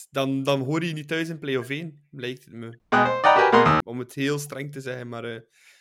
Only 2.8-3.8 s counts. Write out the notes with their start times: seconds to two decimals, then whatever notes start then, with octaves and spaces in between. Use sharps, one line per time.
2.92 B2 G#3 G5 D#6 F#6
3.05 C5
3.24 D5 D#5 F#5 G5 A#5 B5
3.36 F#4 G4 A#4 B4 G5 G#5
3.52 B2 A#3 G#4 A#4 F#5 C6
3.65 D#2 D#6 E6